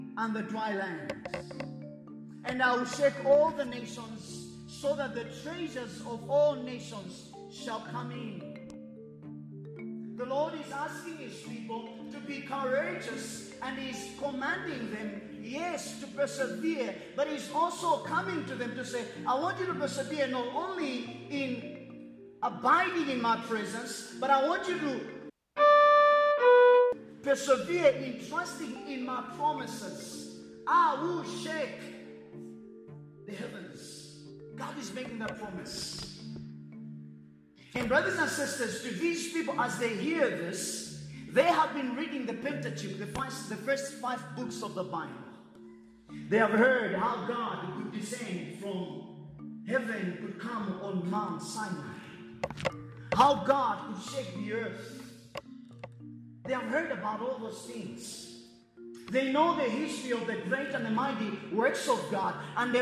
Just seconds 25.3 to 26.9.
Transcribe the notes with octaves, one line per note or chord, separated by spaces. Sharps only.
D5
B4